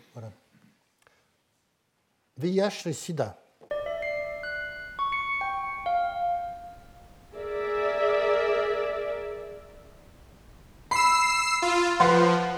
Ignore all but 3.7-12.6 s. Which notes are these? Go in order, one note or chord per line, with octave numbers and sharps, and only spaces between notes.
D5
E5
C7
F#6
C#6
C#7
G5
F5
G#4 A#4 D5 E5
B5 E6 C7
F4
F3 B4 F#5 C6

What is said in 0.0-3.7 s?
Voilà. VIH et SIDA.